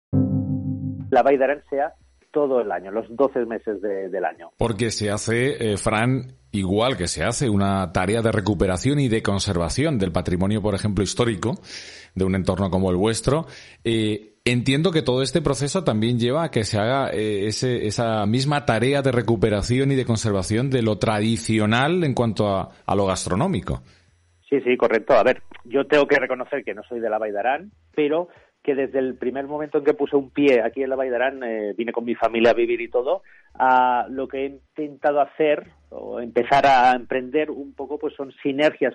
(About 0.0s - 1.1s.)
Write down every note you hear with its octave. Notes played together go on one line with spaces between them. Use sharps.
G2 D3 C4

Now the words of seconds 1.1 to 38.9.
la Baidarán sea todo el año, los 12 meses del año. Porque se hace, eh, Fran, igual que se hace una tarea de recuperación y de conservación del patrimonio, por ejemplo, histórico de un entorno como el vuestro. Eh, entiendo que todo este proceso también lleva a que se haga eh, ese, esa misma tarea de recuperación y de conservación de lo tradicional en cuanto a, a lo gastronómico. Sí, sí, correcto. A ver, yo tengo que reconocer que no soy de la Baidarán, pero que desde el primer momento en que puse un pie aquí en la Baidarán, eh, vine con mi familia a vivir y todo, a lo que he intentado hacer o empezar a emprender un poco pues son sinergias